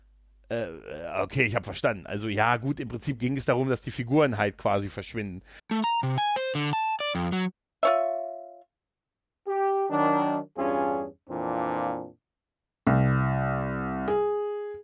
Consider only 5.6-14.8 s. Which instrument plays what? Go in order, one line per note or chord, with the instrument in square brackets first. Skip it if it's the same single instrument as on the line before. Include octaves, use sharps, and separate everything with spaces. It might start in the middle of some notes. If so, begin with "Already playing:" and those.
[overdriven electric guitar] A3
A#5
C3
G#5
C5
D3
A5
D5
F2
F#3
[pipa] F4 C#5 E5
[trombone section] G4
D#3 F#3 D4
E2 G2 C#4 D4 F4 G#4
F2 A#2 E3 F3 C4 D4
[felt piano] C2
G#4